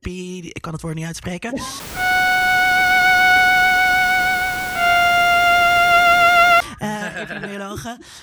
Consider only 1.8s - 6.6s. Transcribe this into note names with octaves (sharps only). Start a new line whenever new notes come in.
F#5
F5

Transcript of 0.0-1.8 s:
Ik kan het woord niet uitspreken.